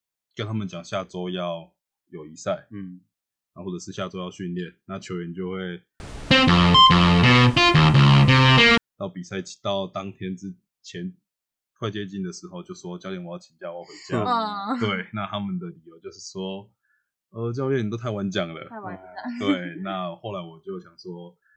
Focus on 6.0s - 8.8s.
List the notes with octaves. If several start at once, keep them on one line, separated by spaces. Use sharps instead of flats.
C4
F2
C6
F2
B2
F4
D#2
C#2
C3
A#3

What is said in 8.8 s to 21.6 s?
到比赛到当天之前快接近的时候，就说教练我要请假，我要回家。嗯、 对，那他们的理由就是说，呃，教练你都太晚讲了，太晚讲。对，那后来我就想说，